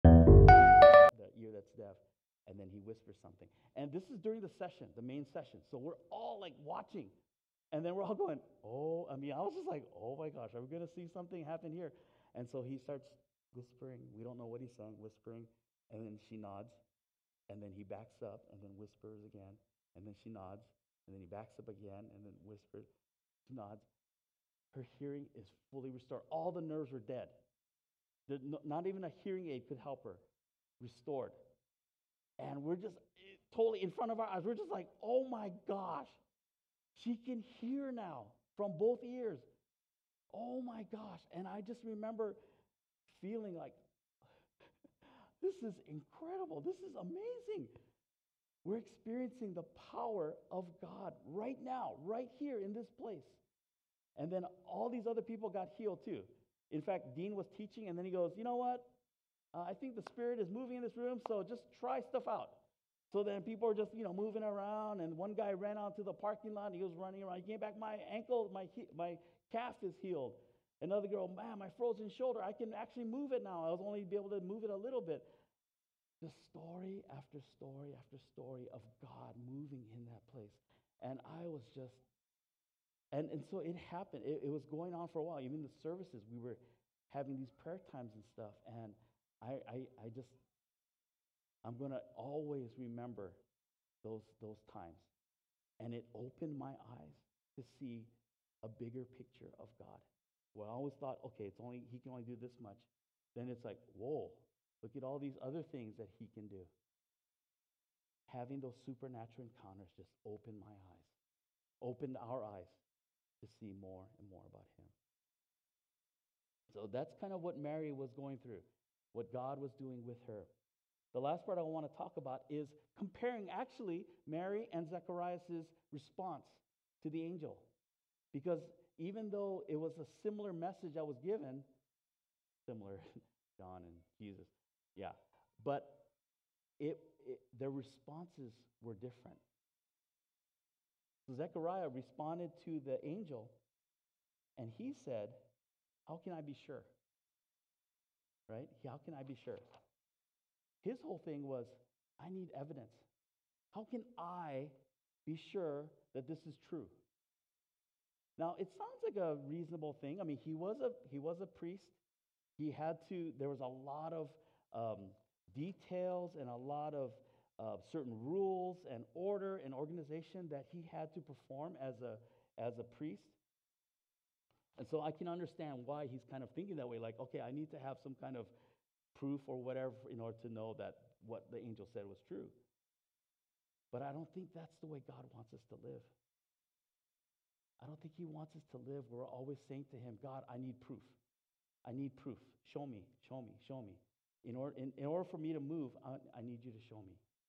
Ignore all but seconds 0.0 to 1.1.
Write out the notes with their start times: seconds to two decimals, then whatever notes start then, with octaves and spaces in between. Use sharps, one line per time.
0.05 E2
0.27 G1
0.49 F#5
0.82 D5
0.94 D5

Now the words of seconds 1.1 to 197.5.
the ear that's deaf, and then he whispers something. And this is during the session, the main session. So we're all like watching. And then we're all going, oh, I mean, I was just like, oh my gosh, are we going to see something happen here? And so he starts whispering. We don't know what he's saying, whispering. And then she nods. And then he backs up and then whispers again. And then she nods. And then he backs up again and then whispers. Nods. Her hearing is fully restored. All the nerves were dead. Not even a hearing aid could help her. Restored. And we're just eh, totally in front of our eyes. We're just like, oh my gosh. She can hear now from both ears. Oh my gosh. And I just remember feeling like, this is incredible. This is amazing. We're experiencing the power of God right now, right here in this place. And then all these other people got healed too. In fact, Dean was teaching, and then he goes, You know what? Uh, I think the Spirit is moving in this room, so just try stuff out. So then people are just, you know, moving around, and one guy ran out to the parking lot. And he was running around. He came back, my ankle, my he- my calf is healed. Another girl, man, my frozen shoulder, I can actually move it now. I was only be able to move it a little bit. The story after story after story of God moving in that place, and I was just, and and so it happened. It, it was going on for a while. Even the services, we were having these prayer times and stuff, and I I, I just I'm going to always remember those, those times. And it opened my eyes to see a bigger picture of God. Well, I always thought, okay, it's only he can only do this much. Then it's like, whoa, look at all these other things that he can do. Having those supernatural encounters just opened my eyes, opened our eyes to see more and more about him. So that's kind of what Mary was going through, what God was doing with her. The last part I want to talk about is comparing actually Mary and Zechariah's response to the angel. Because even though it was a similar message I was given, similar, John and Jesus, yeah, but it, it, their responses were different. So Zechariah responded to the angel, and he said, How can I be sure? Right? How can I be sure? His whole thing was, I need evidence. How can I be sure that this is true? Now, it sounds like a reasonable thing. I mean, he was a, he was a priest. He had to, there was a lot of um, details and a lot of certain rules and order and organization that he had to perform as a, as a priest. And so I can understand why he's kind of thinking that way like, okay, I need to have some kind of proof or whatever in order to know that what the angel said was true. But I don't think that's the way God wants us to live. I don't think He wants us to live. We're always saying to Him, God, I need proof. I need proof. Show me, show me, show me. In order, in, in order for me to move, I, I need you to show me.